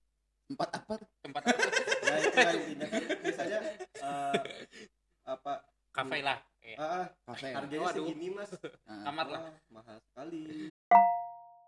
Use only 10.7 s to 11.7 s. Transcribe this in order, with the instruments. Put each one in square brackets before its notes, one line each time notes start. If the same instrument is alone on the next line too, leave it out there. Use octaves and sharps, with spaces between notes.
[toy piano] F5 A#5